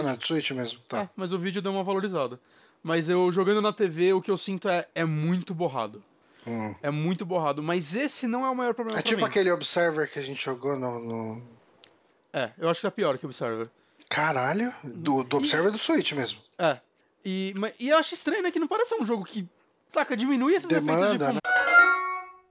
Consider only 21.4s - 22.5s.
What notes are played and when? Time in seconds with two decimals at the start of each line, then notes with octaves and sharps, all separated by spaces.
21.45 F#5
21.56 C#4
21.67 F5
21.78 F#4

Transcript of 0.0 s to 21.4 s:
Ah, não, do Switch mesmo. Tá. É, mas o vídeo deu uma valorizada. Mas eu jogando na TV, o que eu sinto é, é muito borrado. Hum. É muito borrado. Mas esse não é o maior problema É tipo mim. aquele Observer que a gente jogou no. no- É, eu acho que tá pior que o Observer. Caralho, do, do Observer do Switch mesmo. É. E, mas- e eu acho estranho, né? Que não parece um jogo que. Saca, diminui esses efeitos de Demanda, né?